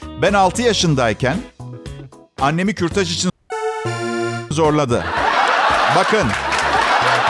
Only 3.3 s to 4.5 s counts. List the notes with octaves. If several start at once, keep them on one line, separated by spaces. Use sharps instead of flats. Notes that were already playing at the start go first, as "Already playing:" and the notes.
A4 F#5
A#2 F4 F6 A6 D7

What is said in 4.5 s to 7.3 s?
zorladı. Bakın.